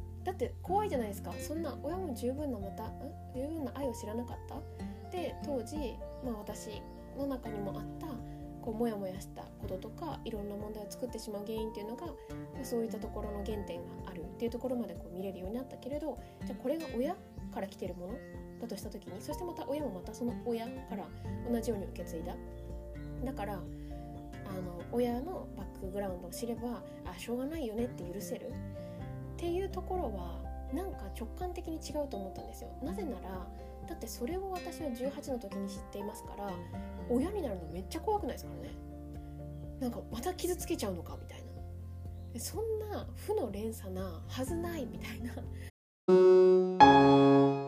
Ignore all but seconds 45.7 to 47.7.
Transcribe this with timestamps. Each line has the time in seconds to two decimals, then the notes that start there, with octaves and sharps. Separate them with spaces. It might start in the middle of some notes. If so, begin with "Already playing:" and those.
46.08 F#3
46.80 C#3 G#5